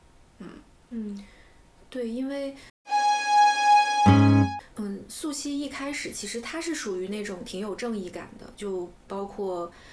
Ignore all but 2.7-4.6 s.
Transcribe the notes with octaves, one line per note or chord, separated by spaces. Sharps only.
G#5
G#2 C#4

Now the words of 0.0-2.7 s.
嗯。嗯，对，因为